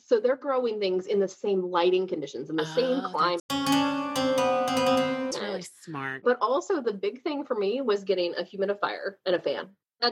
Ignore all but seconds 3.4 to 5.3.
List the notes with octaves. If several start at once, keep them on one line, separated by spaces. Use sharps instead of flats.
C#4
C#4
D4
C4
B3
C4
B3
C4
C4